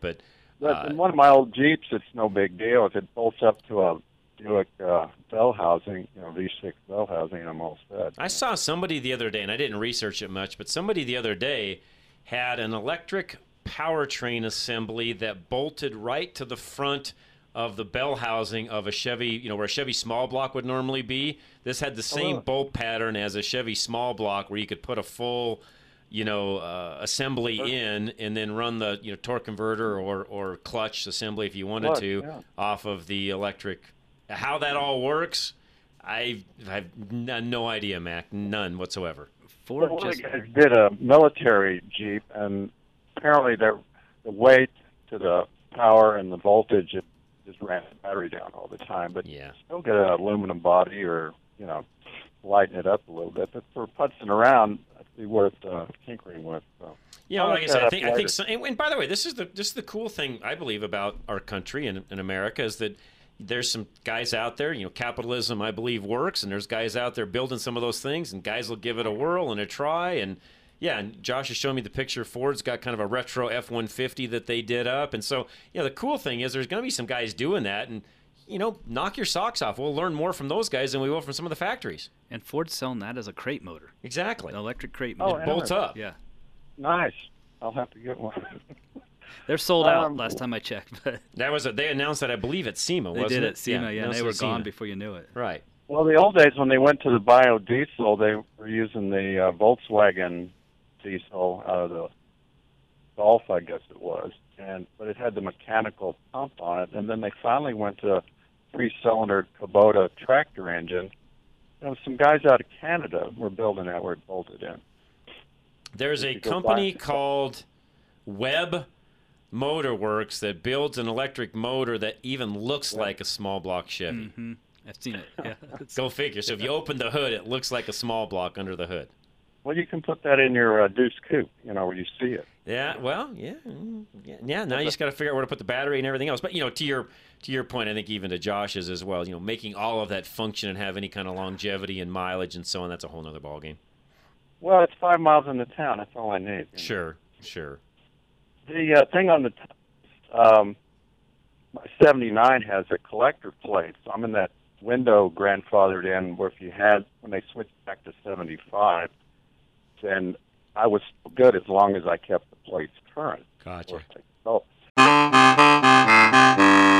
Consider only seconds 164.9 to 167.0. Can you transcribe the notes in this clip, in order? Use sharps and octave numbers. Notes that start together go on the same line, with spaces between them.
C3
D3
C3
D3
C3
A2
C3
G2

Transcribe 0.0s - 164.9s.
But But uh, in one of my old Jeeps, it's no big deal. If it bolts up to a Buick uh, bell housing, you know, V6 bell housing, I'm all set. I saw somebody the other day, and I didn't research it much, but somebody the other day had an electric powertrain assembly that bolted right to the front of the bell housing of a Chevy, you know, where a Chevy small block would normally be. This had the same really? bolt pattern as a Chevy small block where you could put a full, you know, uh, assembly in and then run the, you know, torque converter or, or clutch assembly if you wanted Clutch, to yeah. off of the electric. How that all works, I have no idea, Mac. None whatsoever. Well, one of the guys did a military Jeep, and apparently the the weight to the power and the voltage it just ran the battery down all the time. But yeah, still get an aluminum body or you know lighten it up a little bit. But for putzing around, it'd be worth uh, tinkering with. So. Yeah, I'll like I said, I think I think. So, and, and by the way, this is the this is the cool thing I believe about our country and in America is that there's some guys out there. You know, capitalism I believe works, and there's guys out there building some of those things, and guys will give it a whirl and a try. And yeah, and Josh is showing me the picture. Ford's got kind of a retro F-150 that they did up, and so yeah, the cool thing is there's going to be some guys doing that, and you know, knock your socks off. We'll learn more from those guys than we will from some of the factories. And Ford's selling that as a crate motor. Exactly. An electric crate Oh, motor. It bolts up. Yeah. Nice. I'll have to get one. They're sold out Um, last time I checked. But That was a, they announced that I believe at SEMA. they wasn't did it? at SEMA, yeah, and they were SEMA. gone before you knew it. Right. Well, the old days when they went to the biodiesel, they were using the uh, Volkswagen diesel out of the Golf, I guess it was, and but it had the mechanical pump on it. And then they finally went to a three-cylinder Kubota tractor engine. You know, some guys out of Canada were building that where it bolted in. There's a company back- called Webb Motorworks that builds an electric motor that even looks like a small block Chevy. hmm I've seen it. Yeah. Go figure. So if you open the hood, it looks like a small block under the hood. Well, you can put that in your uh, Deuce Coupe, you know, where you see it. Yeah, well, yeah, mm, yeah. yeah now you just got to figure out where to put the battery and everything else. But you know, to your to your point, I think even to Josh's as well. You know, making all of that function and have any kind of longevity and mileage and so on. That's a whole other ballgame. Well, it's five miles into town. That's all I need. Sure, sure. The uh, thing on the um, my 79 has a collector plate, so I'm in that window grandfathered in where if you had, when they switched back to 75, then I was good as long as I kept the plates current. Gotcha. So,